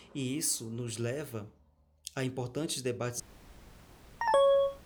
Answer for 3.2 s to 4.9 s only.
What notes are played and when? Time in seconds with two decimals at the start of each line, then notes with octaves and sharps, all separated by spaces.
4.21 A#5
4.27 A5
4.34 C#5